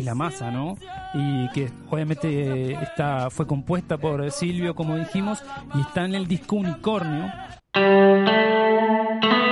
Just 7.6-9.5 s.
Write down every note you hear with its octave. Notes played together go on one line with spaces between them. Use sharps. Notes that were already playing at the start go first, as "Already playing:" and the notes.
G3
A3
A3
B3